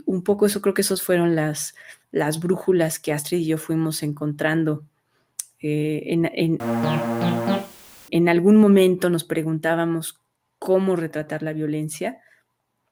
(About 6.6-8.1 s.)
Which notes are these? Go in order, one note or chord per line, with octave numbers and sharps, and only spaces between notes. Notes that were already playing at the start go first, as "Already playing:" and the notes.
Already playing: A#2
D#3
F3
G3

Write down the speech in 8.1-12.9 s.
en algún momento nos preguntábamos cómo retratar la violencia.